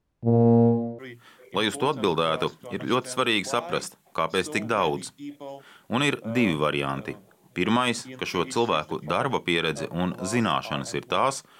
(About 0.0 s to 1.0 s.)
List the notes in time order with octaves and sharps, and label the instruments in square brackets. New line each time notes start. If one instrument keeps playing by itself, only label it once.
[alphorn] A#2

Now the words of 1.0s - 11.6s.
Lai uz to atbildētu, ir ļoti svarīgi saprast, kāpēc tik daudz. Un ir divi varianti. Pirmais, ka šo cilvēku darba pieredze un zināšanas ir tās,